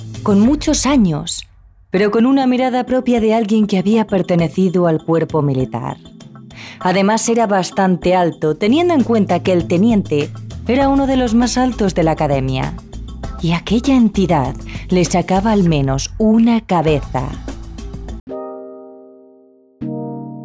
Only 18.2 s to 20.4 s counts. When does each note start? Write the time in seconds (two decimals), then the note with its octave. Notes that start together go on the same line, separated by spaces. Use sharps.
18.27 C4 G4 A#4 D#5
19.81 C#3 G3 A#3 D#4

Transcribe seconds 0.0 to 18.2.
con muchos años, pero con una mirada propia de alguien que había pertenecido al cuerpo militar. Además era bastante alto, teniendo en cuenta que el teniente era uno de los más altos de la academia. Y aquella entidad le sacaba al menos una cabeza.